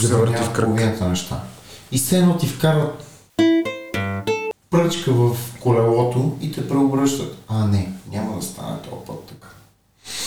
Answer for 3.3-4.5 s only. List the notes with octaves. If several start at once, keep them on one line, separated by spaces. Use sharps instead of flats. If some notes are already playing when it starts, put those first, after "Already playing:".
E4
C5
G2
A4